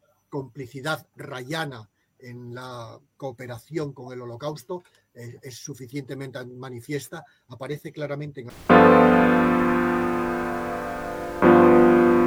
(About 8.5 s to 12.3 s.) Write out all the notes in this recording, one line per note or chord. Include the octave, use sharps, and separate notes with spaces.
G2 F3 B3 F4 A4
G2 F3 B3 F4